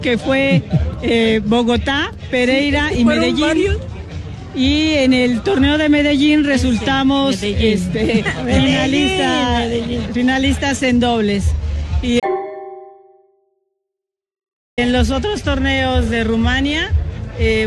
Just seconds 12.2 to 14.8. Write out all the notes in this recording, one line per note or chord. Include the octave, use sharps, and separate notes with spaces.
F#4 G4 D#5 G5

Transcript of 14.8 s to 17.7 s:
en los otros torneos de Rumania, eh,